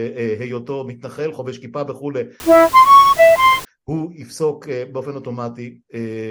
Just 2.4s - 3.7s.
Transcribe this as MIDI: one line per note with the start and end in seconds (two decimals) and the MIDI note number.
2.47 2.63 64
2.73 2.82 84
2.86 3.10 85
3.17 3.35 76
3.36 3.55 84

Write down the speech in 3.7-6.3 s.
הוא יפסוק באופן אוטומטי